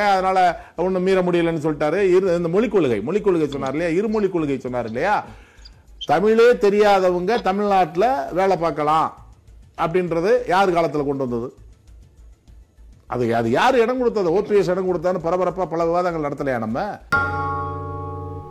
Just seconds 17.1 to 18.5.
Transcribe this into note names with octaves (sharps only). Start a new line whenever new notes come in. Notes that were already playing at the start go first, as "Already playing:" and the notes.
F#2 D3 G#5 C#6 D#6 F6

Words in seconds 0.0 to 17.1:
அதனால ஒண்ணும் மீற முடியலன்னு சொல்லிட்டாரு. இரு- இந்த மொழிக் கொள்கை மொழிக் கொள்கை சொன்னார் இல்லையா? இருமொழி கொள்கை சொன்னார் இல்லையா? தமிழே தெரியாதவங்க தமிழ்நாட்டில் வேலை பார்க்கலாம் அப்படின்றது யார் காலத்தில் கொண்டு வந்தது? அது அது யார் இடம் கொடுத்தது? ஓபிஎஸ் இடம் கொடுத்தான்னு பரபரப்பாக பல விவாதங்கள் நடத்தலையா நம்ம?